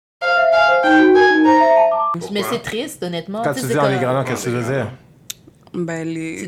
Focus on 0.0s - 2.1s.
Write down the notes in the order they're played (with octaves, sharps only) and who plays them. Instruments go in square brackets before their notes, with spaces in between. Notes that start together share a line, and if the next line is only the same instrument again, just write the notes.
[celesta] C5 [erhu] F5
[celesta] E5
[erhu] F5 [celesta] G#5
[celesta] C5
[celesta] D#4 [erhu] G5
[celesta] F#4
[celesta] A#4 [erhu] G#5
[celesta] D#4
[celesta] C5 [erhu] A#5
[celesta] E5
A5
D6